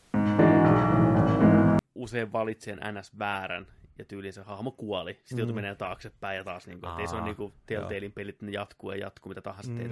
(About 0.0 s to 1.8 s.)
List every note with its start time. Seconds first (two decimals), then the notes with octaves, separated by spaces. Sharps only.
0.14 G#2
0.38 E3 G#3 D4 F#4
0.64 B1
0.89 A2 E3
1.15 G#1
1.40 G#2 E3 G#3 B3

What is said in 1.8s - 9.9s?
usein valitsemaan NS väärän ja tyyliin se hahmo kuoli. Sitten mm. joutui menemään taaksepäin ja taas, niin kuin, että ei se ole Aa, niin kuin Telltalein pelit, ne jatkuu ja jatkuu, mitä tahansa teet.